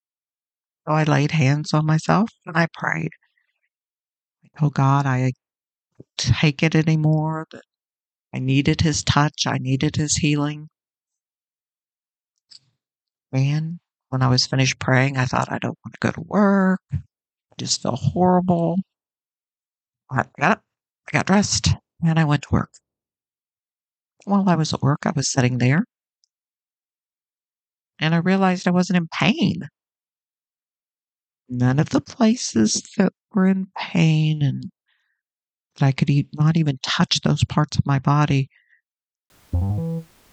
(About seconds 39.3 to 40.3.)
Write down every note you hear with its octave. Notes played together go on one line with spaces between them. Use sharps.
F2
G2
G#2
E3